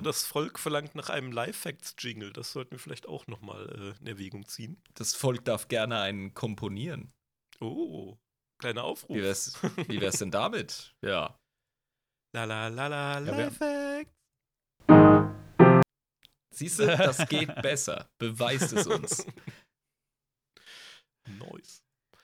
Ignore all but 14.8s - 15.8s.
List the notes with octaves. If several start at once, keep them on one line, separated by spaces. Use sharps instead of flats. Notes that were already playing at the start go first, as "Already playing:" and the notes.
A#1 G#2 D#3 G#3 D#4
C3 F3 C4 G4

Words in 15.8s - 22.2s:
Siehst du, das geht besser. Beweist es uns. Nice.